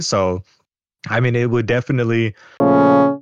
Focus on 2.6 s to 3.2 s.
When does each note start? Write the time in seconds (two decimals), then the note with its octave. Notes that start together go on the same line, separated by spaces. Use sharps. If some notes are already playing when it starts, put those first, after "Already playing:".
Already playing: A#2 C#3 F3 A3 C#4